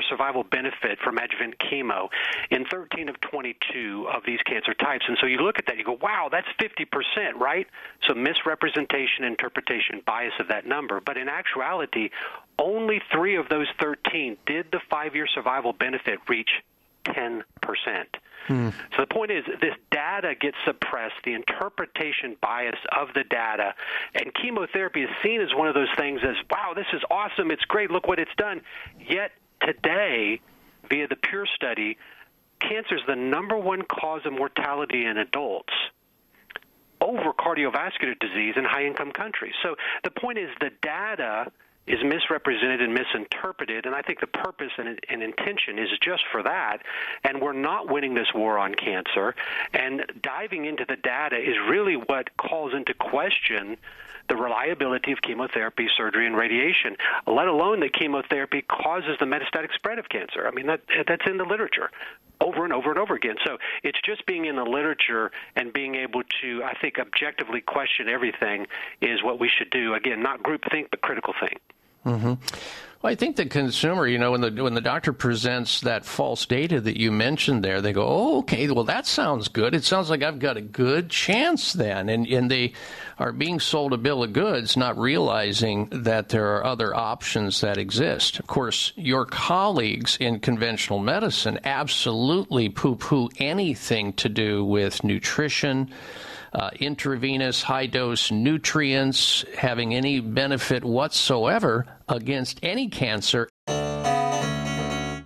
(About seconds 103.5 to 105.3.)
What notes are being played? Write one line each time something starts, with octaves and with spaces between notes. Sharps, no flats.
D2 D4
C#3 B3
D4
D2 C#4
C#4
D2
C#4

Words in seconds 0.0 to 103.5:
survival benefit from adjuvant chemo in 13 of 22 of these cancer types. And so you look at that, you go, wow, that's 50%, right? So misrepresentation, interpretation, bias of that number. But in actuality, only three of those 13 did the five year survival benefit reach 10%. Hmm. So the point is, this data gets suppressed, the interpretation bias of the data, and chemotherapy is seen as one of those things as, wow, this is awesome, it's great, look what it's done. Yet today, via the PURE study, cancer is the number one cause of mortality in adults over cardiovascular disease in high income countries. So the point is the data is misrepresented and misinterpreted, and I think the purpose and, and, intention is just for that. And we're not winning this war on cancer. And diving into the data is really what calls into question the reliability of chemotherapy, surgery, and radiation, let alone that chemotherapy causes the metastatic spread of cancer. I mean, that that's in the literature over and over and over again. So it's just being in the literature and being able to, I think, objectively question everything is what we should do. Again, not group think, but critical think. Mm-hmm. Well, I think the consumer, you know, when the when the doctor presents that false data that you mentioned there, they go, "Oh, okay, well that sounds good. It sounds like I've got a good chance then." And and they are being sold a bill of goods, not realizing that there are other options that exist. Of course, your colleagues in conventional medicine absolutely poo-poo anything to do with nutrition uh, intravenous high dose nutrients having any benefit whatsoever against any cancer